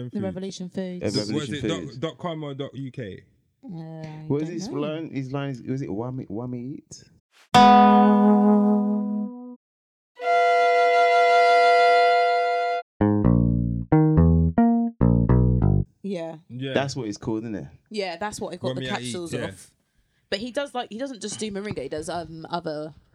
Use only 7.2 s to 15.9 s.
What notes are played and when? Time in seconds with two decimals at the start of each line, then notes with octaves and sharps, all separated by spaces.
7.54 G#3 B3
10.21 B4 F5
13.01 G#2
13.25 A#1
13.92 D#3
14.17 E2
14.58 A#3
15.01 A#1
15.29 B1
15.62 G1